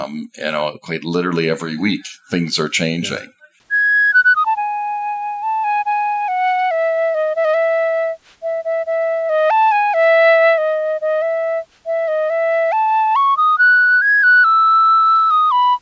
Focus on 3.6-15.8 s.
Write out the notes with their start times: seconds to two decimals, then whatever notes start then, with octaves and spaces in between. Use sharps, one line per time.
3.71 G#6
4.14 F#6
4.25 F#6
4.36 D#6
4.46 A5
4.56 G#5
5.43 A5
5.64 G#5
5.86 G#5
6.28 F#5
6.71 E5
7.14 D#5
7.36 E5
7.45 D#5
7.54 E5
8.43 E5
8.65 E5
8.86 E5
9.29 D#5
9.50 A5
9.72 G#5
9.94 E5
10.58 D#5
11.01 D#5
11.22 E5
11.86 E5
12.08 D#5
12.30 E5
12.72 A5
13.16 C#6
13.37 D#6
13.58 F#6
14.02 G#6
14.23 F#6
14.44 E6
15.31 D#6
15.51 B5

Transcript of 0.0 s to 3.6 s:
Um, you know, quite literally every week things are changing.